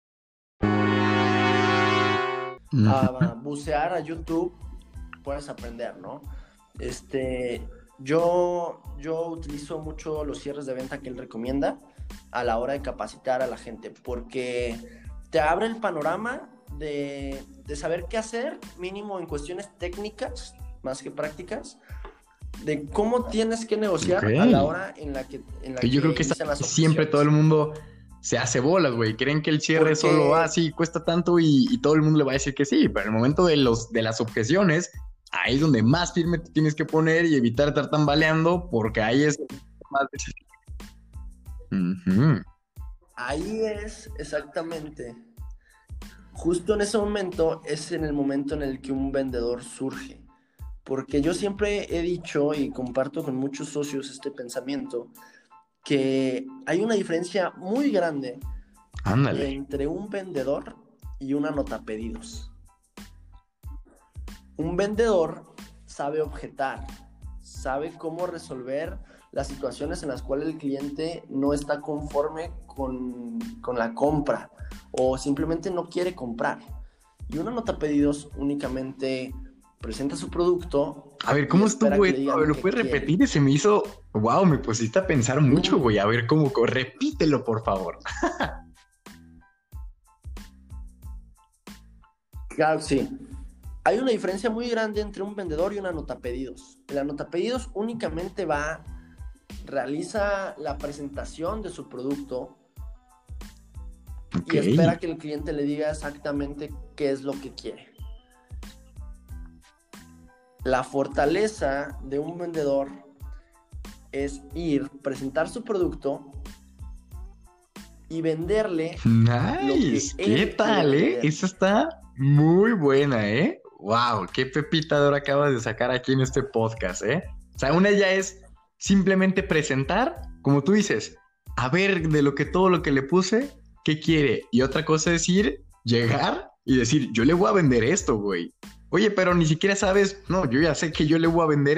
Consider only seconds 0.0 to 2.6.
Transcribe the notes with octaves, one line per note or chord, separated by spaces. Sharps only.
G#2 C3 F#4